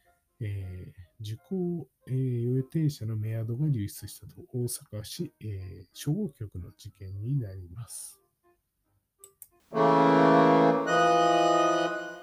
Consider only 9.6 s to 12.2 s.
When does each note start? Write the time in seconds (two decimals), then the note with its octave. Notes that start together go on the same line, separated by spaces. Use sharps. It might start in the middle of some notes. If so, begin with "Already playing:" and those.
9.73 C#3 E3 A3 A#3
10.87 E3 F3 D#5 F#6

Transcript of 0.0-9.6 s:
えー、受講、えー、予定者のメアドが流出したと大阪市、えー、初号局の事件になります。